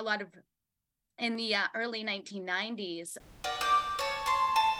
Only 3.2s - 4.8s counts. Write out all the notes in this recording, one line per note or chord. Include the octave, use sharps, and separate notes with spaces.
A#4 D5 F#5
D6 G6
C#5 A5
A5 C6
A5